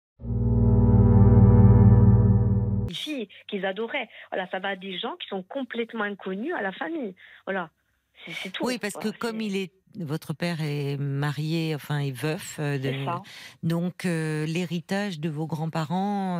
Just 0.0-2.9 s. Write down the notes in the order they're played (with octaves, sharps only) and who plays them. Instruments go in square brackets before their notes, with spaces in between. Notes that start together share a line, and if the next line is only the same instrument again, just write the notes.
[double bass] A#1 G2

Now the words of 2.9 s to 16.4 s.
oui. fille qu'ils adoraient. Voilà, ça va à des gens qui sont complètement inconnus à la famille. Voilà. C'est- tout. Oui, parce que comme il est, votre père est marié, enfin est veuf, euh, de- donc euh, l'héritage de vos grands-parents